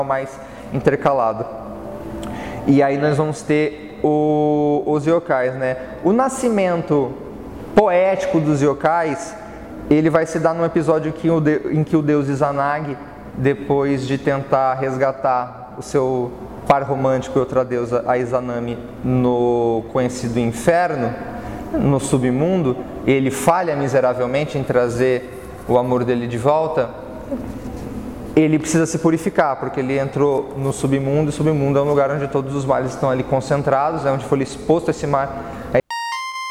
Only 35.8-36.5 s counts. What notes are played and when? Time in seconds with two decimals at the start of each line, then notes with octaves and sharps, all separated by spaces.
35.90 A#5
36.12 C6
36.34 C6